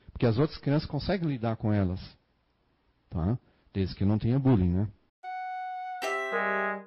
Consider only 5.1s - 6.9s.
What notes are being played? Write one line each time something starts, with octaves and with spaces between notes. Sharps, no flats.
F#5
C4 G4 E5
G3 G#3 A#4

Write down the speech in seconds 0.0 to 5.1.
Porque as outras crianças conseguem lidar com elas. Tá? Desde que não tenha bullying, né?